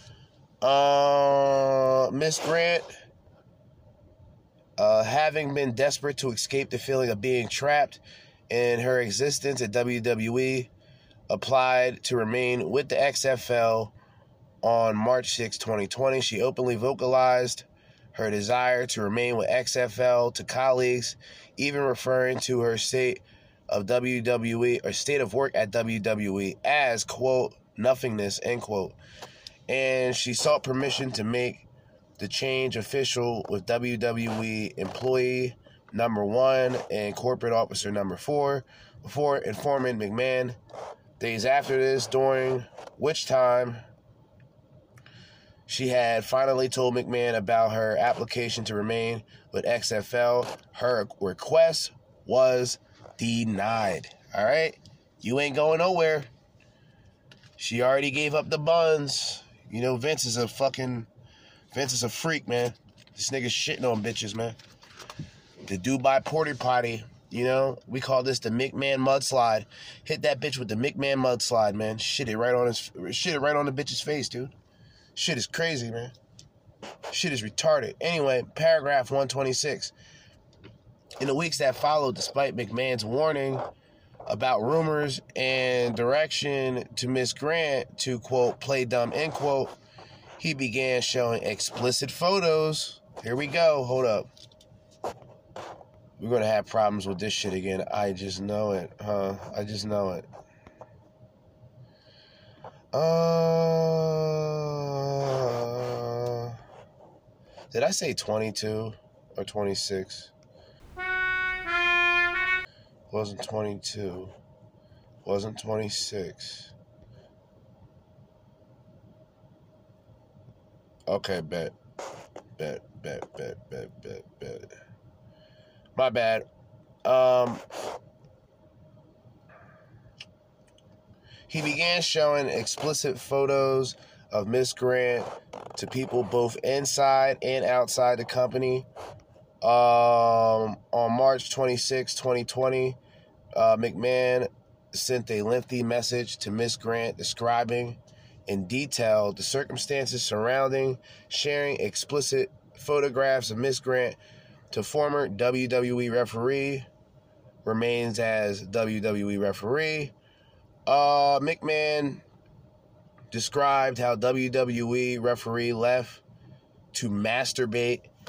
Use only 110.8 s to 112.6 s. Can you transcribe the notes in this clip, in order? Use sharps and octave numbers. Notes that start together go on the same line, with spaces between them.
F#4
F4
F#4
F#4